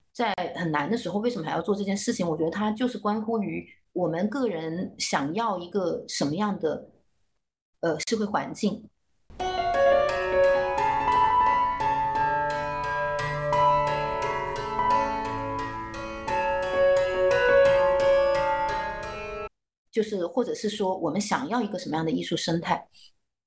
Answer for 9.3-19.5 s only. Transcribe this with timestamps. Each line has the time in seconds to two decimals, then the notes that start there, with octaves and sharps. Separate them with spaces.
9.40 F#4 F#5
9.58 F5
9.74 F#4 C#5
9.86 F5
9.92 D5
10.09 F#3
10.32 C#5
10.44 B3
10.55 G#5
10.78 C#3 A5
11.00 A5
11.08 B5
11.12 A3 A5
11.24 B5
11.41 A5
11.46 C#4 B5
11.80 C#3 A5
12.15 D3 A5
12.50 B3
12.84 D3
13.19 D3
13.52 A3 B5
13.87 F#3
14.22 C#3
14.56 A3
14.79 B5
14.90 C#4 A5
15.25 A2
15.59 A2
15.94 C#4
16.27 F#3 A5
16.62 F#4
16.73 C#5
16.97 F#3
17.14 C#5
17.31 F#3 B4
17.49 C#5
17.65 F3 C#5
18.00 D4 C#5
18.35 F3
18.69 G#3
19.03 A3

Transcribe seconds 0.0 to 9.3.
在很难的时候，为什么还要做这件事情？我觉得它就是关乎于我们个人想要一个什么样的呃社会环境，